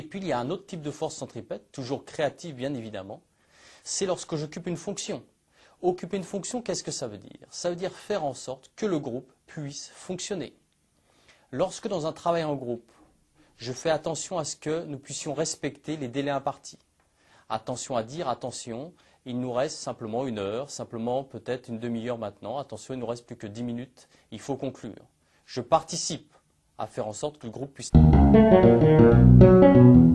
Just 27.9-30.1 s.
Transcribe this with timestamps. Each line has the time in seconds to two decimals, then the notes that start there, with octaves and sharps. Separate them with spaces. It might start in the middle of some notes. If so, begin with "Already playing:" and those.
27.95 D#2
28.13 C#2
28.34 A3
28.51 F#3
28.63 A#2
28.81 D#3
28.99 A#2
29.12 B1
29.41 F#3
29.62 C#4
29.75 B2
29.94 E2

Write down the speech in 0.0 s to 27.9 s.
puis il y a un autre type de force centripète, toujours créative bien évidemment, c'est lorsque j'occupe une fonction. Occuper une fonction, qu'est-ce que ça veut dire? Ça veut dire faire en sorte que le groupe puisse fonctionner. Lorsque dans un travail en groupe, je fais attention à ce que nous puissions respecter les délais impartis. Attention à dire, attention, il nous reste simplement une heure, simplement peut-être une demi-heure maintenant. Attention, il nous reste plus que dix minutes, il faut conclure. Je participe à faire en sorte que le groupe puisse